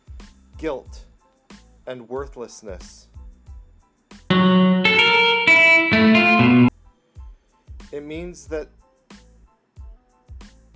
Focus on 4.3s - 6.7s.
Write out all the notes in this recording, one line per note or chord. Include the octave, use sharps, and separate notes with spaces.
F#3
A4
A#4
E4
A3
F4
B2